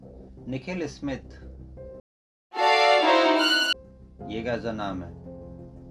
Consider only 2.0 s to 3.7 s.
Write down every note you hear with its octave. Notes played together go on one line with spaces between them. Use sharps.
F#4 A4 D5 F5
D#4 E4 F#4 C5
F6 F#6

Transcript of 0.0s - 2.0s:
निखिल स्मिथ।